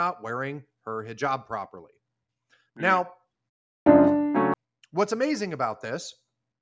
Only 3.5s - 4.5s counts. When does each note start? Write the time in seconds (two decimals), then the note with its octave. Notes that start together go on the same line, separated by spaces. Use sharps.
3.86 F#2 C#3 F3 G#3 D4
4.34 C#3 F#3 A3 C#4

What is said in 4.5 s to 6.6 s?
what's amazing about this